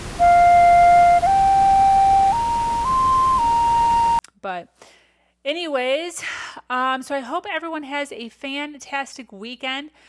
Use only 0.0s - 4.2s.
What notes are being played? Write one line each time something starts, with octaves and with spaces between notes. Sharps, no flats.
F5
F5
G5
A#5
C6
A#5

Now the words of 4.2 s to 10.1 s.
But Anyways, um, so I hope everyone has a fantastic weekend.